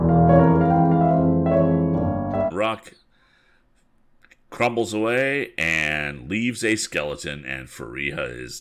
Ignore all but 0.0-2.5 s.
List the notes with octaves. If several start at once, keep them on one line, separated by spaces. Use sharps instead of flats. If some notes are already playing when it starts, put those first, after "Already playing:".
Already playing: E1 E2 E3 G#3
F5
F2 E3 G#3 C#5
A#4
G#4
F5
F2 E3 G#3 G5
F5
E5
F2 E3 G#3 C5
E5
F2 E3 G#3 C#5
G1 G2 G3 A#3
G3 A#3 E5